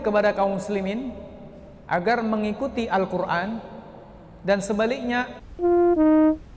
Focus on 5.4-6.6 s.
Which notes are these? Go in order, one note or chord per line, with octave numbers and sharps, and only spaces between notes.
F4
D#4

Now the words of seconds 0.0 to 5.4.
kepada kaum muslimin agar mengikuti Al-Quran dan sebaliknya